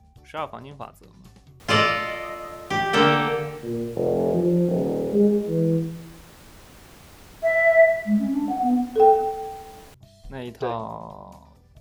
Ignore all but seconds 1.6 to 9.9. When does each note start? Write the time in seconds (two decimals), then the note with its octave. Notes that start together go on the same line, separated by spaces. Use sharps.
1.68 F4 A4 D5 D#5
2.70 G4
2.93 D3 A#3 A4 G5
3.63 A#2
3.95 F1
4.34 F3
4.68 D#1
5.12 G#3
5.47 E3
7.43 E5
8.05 G#3
8.19 C#4
8.32 D4
8.49 F#5
8.62 B3
8.96 A4 G5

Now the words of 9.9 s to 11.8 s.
那一套